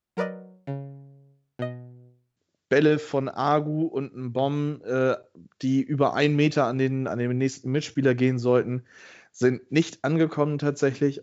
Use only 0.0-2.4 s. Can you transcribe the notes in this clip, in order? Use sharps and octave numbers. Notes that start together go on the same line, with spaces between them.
F#3 A#4 B4 D5 D#5
C#3
B2 D#5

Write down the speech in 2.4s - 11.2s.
Bälle von Agu und ein Bomb, äh, die über einen Meter an den, an den nächsten Mitspieler gehen sollten, sind nicht angekommen tatsächlich.